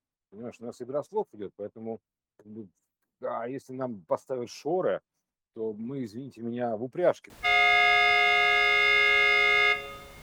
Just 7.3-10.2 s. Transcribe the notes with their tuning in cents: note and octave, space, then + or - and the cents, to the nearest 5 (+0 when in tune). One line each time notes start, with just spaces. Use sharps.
G#4 +0 C#5 +0 F5 +35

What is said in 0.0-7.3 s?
Понимаешь, у нас игра слов идет, поэтому а если нам поставят шоры, то мы, извините меня, в упряжке.